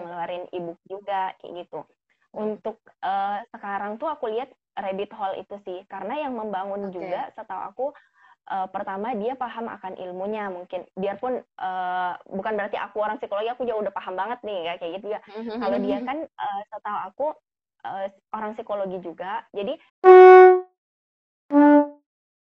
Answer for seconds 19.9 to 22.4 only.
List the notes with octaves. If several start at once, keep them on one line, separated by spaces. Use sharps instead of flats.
F#4
D4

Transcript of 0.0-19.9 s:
ngeluarin ebook juga kayak gitu. Hmm. Untuk uh, sekarang tuh aku lihat rabbit hole itu sih. Karena yang membangun okay. juga setahu aku uh, pertama dia paham akan ilmunya mungkin. Biarpun uh, bukan berarti aku orang psikologi aku juga udah paham banget nih kayak gitu ya. Mm-hmm. kalau dia kan uh, setahu aku uh, orang psikologi juga. Jadi